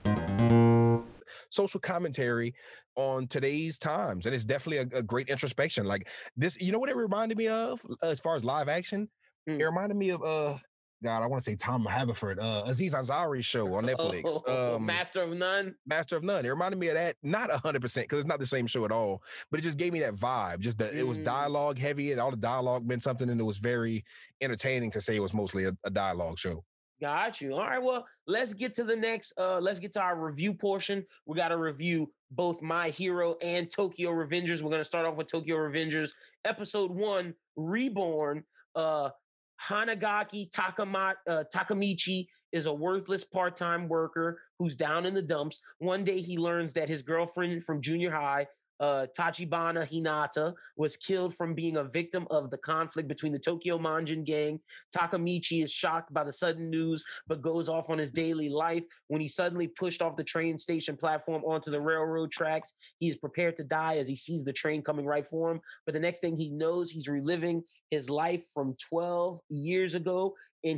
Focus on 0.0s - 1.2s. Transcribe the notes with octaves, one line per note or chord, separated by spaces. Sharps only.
G#2
E2
G2
A#2
A#2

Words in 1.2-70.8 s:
social commentary on today's times and it's definitely a, a great introspection like this you know what it reminded me of as far as live action Mm. it reminded me of uh god i want to say tom haverford uh aziz ansari's show on netflix um Master of None. master of none it reminded me of that not 100% because it's not the same show at all but it just gave me that vibe just that it was Mm. dialogue heavy and all the dialogue meant something and it was very entertaining to say it was mostly a, a dialogue show Got you. All right. Well, let's get to the next. Uh, let's get to our review portion. We got to review both My Hero and Tokyo Revengers. We're gonna start off with Tokyo Revengers, episode one, Reborn. Uh, Hanagaki uh, Takamichi is a worthless part-time worker who's down in the dumps. One day he learns that his girlfriend from junior high, uh, Tachibana Hinata, was killed from being a victim of the conflict between the Tokyo Manji gang Takamichi is shocked by the sudden news, but goes off on his daily life. When he suddenly pushed off the train station platform onto the railroad tracks, he is prepared to die as he sees the train coming right for him. But the next thing he knows, he's reliving his life from 12 years ago, and